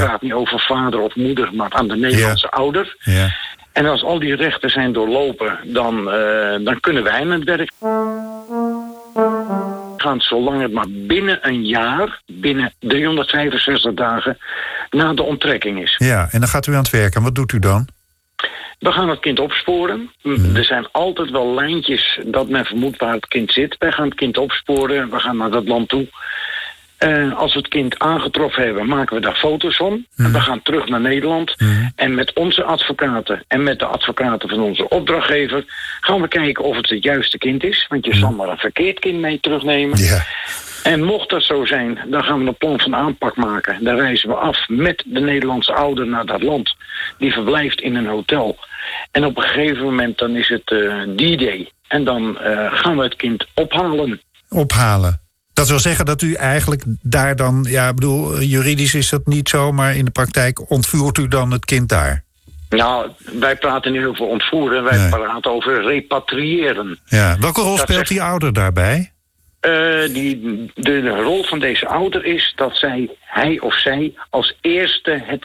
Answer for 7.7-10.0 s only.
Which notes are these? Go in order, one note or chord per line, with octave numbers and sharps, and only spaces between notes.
A3
A#3
A3
G3